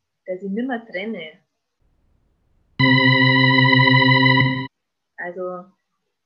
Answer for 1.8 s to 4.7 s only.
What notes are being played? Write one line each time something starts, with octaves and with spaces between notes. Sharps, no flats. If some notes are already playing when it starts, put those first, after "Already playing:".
C3 B5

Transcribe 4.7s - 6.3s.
Also